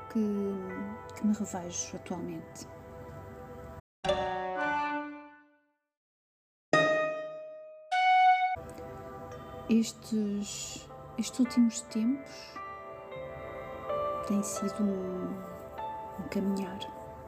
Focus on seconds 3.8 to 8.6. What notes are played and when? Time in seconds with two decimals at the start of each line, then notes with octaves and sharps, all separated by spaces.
4.05 F#3 D5 G5
4.56 D4 C6 D6 F#6
6.73 D#5
7.91 F#5